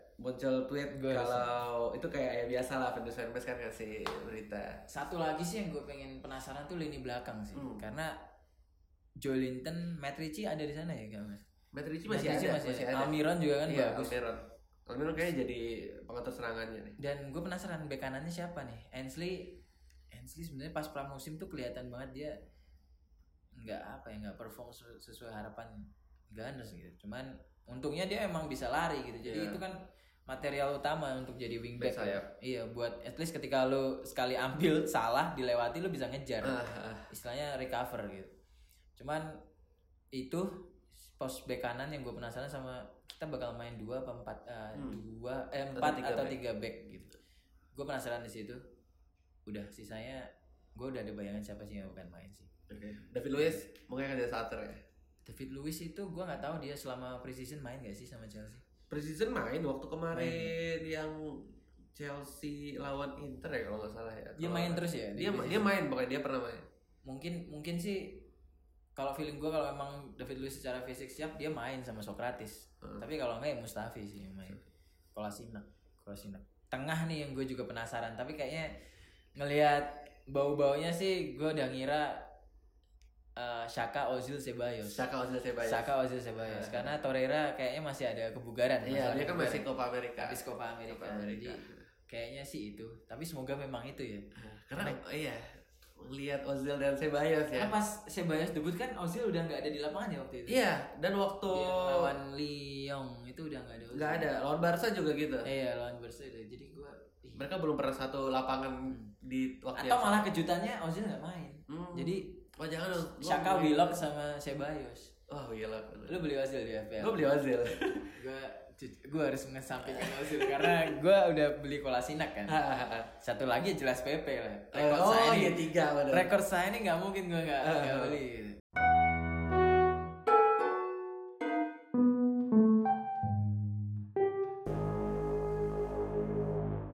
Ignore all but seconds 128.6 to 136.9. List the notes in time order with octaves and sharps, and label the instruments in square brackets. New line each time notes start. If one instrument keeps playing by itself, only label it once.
[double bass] E2 [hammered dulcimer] F#5
[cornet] F#4
[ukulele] A4 B4 D5 G#5
F#4 B4 A5
D#4 B4 F5
[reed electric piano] B3
A3
G5
G#2
G4
[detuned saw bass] G#1 [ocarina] G#4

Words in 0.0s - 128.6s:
muncul tweet Gua kalau itu kayak ya biasa lah fans fanbase kan ngasih berita Satu lagi sih yang gue pengen penasaran tuh lini belakang sih. Hmm. Karena Joe Linton, Matt Ritchie ada di sana ya kan mas? Matt Ritchie Matt masih Ritchie ada masih masih ada. Almiron juga kan iya, bagus. Almiron Almiron kayaknya jadi pengatur serangannya nih Dan gue penasaran bek kanannya siapa nih? Ainsley, Ainsley sebenarnya pas pramusim tuh kelihatan banget dia nggak apa ya nggak perform sesu- sesuai harapan Gunners gitu. Cuman untungnya dia emang bisa lari gitu. Jadi Iya. itu kan material utama untuk jadi wingback. Back sayap. Iya, buat at least ketika lu sekali ambil salah dilewati lu bisa ngejar. Ah, ah. Istilahnya recover gitu. Cuman itu pos bek kanan yang gue penasaran sama kita bakal main dua apa empat eh, dua eh empat tiga atau back. tiga back gitu. Gue penasaran di situ. Udah sisanya gue udah ada bayangan siapa sih yang akan main sih. Oke. David Luiz mungkin akan jadi starter ya David Luiz itu gue nggak tahu dia selama preseason main gak sih sama Chelsea. Preseason main waktu kemarin yang Chelsea lawan Inter ya kalau nggak salah ya. Dia main terus ya di Dia dia main pokoknya dia pernah main. Mungkin mungkin sih kalau feeling gue kalau emang David Luiz secara fisik siap dia main sama Socrates. Tapi kalau enggak ya Mustafi sih yang main. Kolasinac, Kolasinac. Tengah nih yang gue juga penasaran tapi kayaknya ngelihat bau-baunya sih gue udah ngira eh, Shaka Ozil Ceballos. Saka Ozil Ceballos. Shaka Ozil Ceballos karena Torreira kayaknya masih ada kebugaran. Iya, dia kan masih Copa America. habis Copa America. Copa America. Jadi kayaknya sih itu. Tapi semoga memang itu ya. Karena iya, lihat Ozil dan Ceballos ya. Karena pas Ceballos debut kan Ozil udah nggak ada di lapangan ya waktu itu. Iya, dan waktu Dia lawan Lyon itu udah nggak ada Ozil. nggak ada lawan Barca juga gitu. Eh, iya lawan Barca itu. Jadi gua ih. Mereka belum pernah satu lapangan di waktu atau malah kejutannya Ozil nggak main. Hmm. Jadi Oh jangan dong. Shaka Willock sama Ceballos. Oh gila. Lu beli Ozil di FPL? Gue beli Ozil. gua gua harus mengesampingkan Ozil karena gua udah beli Kolasinac kan. Satu lagi jelas PP lah. Rekor oh saya iya ini tiga bener. rekor saya ini nggak mungkin gue nggak beli